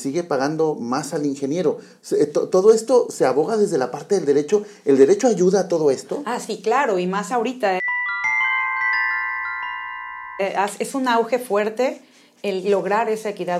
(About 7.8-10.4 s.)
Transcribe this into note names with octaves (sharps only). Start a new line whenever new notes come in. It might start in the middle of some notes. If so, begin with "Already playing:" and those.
Already playing: B6
B5
D6 F6
A5 C7
C6 G6
A5
C6 G6 B6
B5 A6
F6
B5
F6
B5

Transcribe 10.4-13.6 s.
Eh, es un auge fuerte el lograr esa equidad.